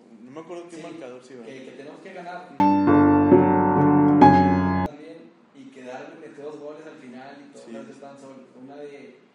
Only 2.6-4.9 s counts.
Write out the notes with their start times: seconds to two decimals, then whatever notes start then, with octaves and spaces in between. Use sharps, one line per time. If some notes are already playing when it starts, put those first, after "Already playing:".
Already playing: G2 A5
2.87 G1
3.31 F#3
3.76 D3
4.21 F#2 G#5